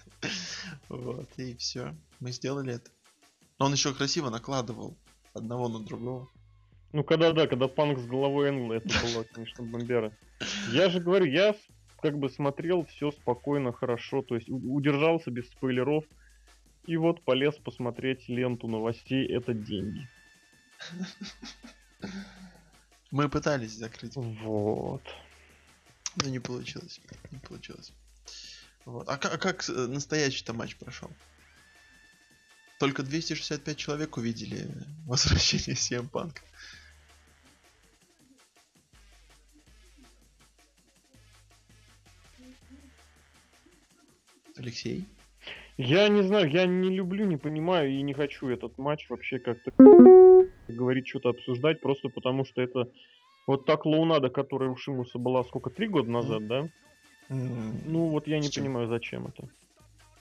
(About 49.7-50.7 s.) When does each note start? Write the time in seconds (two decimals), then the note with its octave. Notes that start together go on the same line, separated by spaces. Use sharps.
49.80 C4
49.86 G#4
49.93 F4
49.99 B3
50.06 F#4